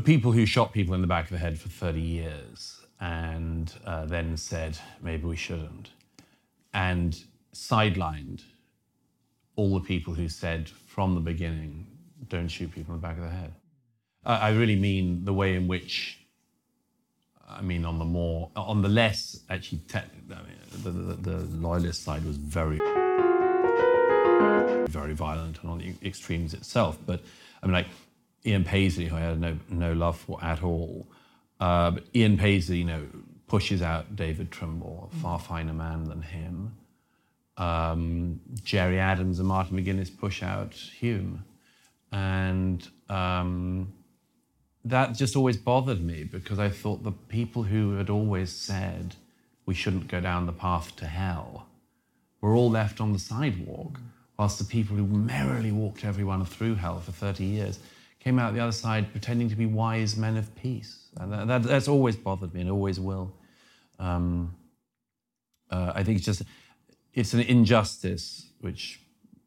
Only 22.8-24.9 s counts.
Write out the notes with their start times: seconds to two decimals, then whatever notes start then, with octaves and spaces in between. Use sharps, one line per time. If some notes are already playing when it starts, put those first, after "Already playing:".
Already playing: G#4
22.95 F#4
23.18 F4
23.41 F#4
23.64 A#4
23.79 B4
23.94 A#4
24.09 G#4
24.25 F4
24.40 G#3
24.55 B3